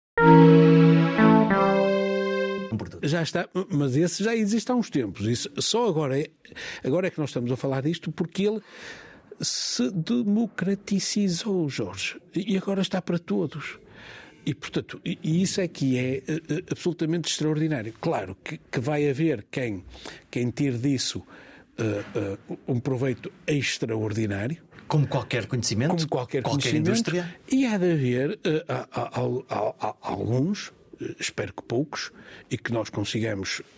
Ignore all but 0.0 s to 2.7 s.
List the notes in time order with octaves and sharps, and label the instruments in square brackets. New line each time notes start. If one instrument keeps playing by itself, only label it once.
[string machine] E3 C#4 E4 [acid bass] A#4
[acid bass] A3
[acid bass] G3 [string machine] C5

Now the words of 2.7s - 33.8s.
um produto. Já está, mas esse já existe há uns tempos. Isso, só agora é, agora é que nós estamos a falar disto porque ele se democratizou, Jorge, e agora está para todos. E, portanto, e, isso é que é uh, absolutamente extraordinário. Claro que, que, vai haver quem, quem tire disso uh, uh, um proveito extraordinário. Como qualquer conhecimento. Como qualquer, qualquer conhecimento. indústria. E há de haver alguns, espero que poucos, e que nós consigamos,